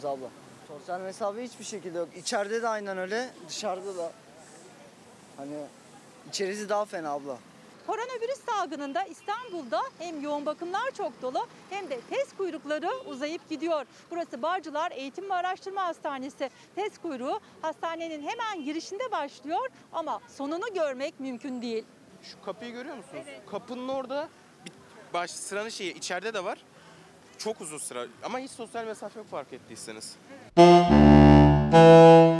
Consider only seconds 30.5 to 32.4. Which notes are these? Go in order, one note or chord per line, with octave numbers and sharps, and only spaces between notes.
F3
D2
E3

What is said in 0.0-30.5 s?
abla. Sosyal mesafe hiçbir şekilde yok. İçeride de aynen öyle, dışarıda da. Hani içerisi daha fena abla. Koronavirüs salgınında İstanbul'da hem yoğun bakımlar çok dolu hem de test kuyrukları uzayıp gidiyor. Burası Bağcılar Eğitim ve Araştırma Hastanesi. Test kuyruğu hastanenin hemen girişinde başlıyor ama sonunu görmek mümkün değil. Şu kapıyı görüyor musunuz? Kapının orada bir baş sıranın şeyi içeride de var. Çok uzun sıra ama hiç sosyal mesafe yok fark ettiyseniz.